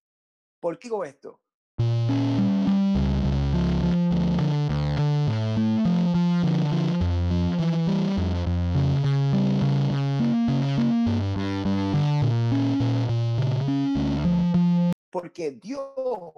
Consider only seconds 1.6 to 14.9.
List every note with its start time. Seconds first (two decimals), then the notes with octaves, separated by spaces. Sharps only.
1.79 A#2
2.09 C#4
2.38 G3
2.67 G3
2.95 C#2
3.24 C#2
3.53 F3
3.83 F3
4.11 D2
4.40 D3
4.69 D2
4.98 D3
5.27 A2
5.57 A3
5.85 F3
6.15 F3
6.43 D3
6.72 F3
7.01 F2
7.31 F3
7.59 E3
7.87 G3
8.18 F2
8.46 F2
8.75 C#3
9.04 C#3
9.33 G3
9.62 C#3
9.91 C#3
10.20 A#3
10.48 C#3
10.78 A#3
11.06 G2
11.36 G2
11.65 G2
11.94 D3
12.22 A#2
12.52 C#4
12.80 A#2
13.09 A#2
13.38 C#3
13.68 C#4
13.96 D2
14.25 F3
14.54 F3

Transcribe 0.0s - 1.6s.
¿por qué digo esto?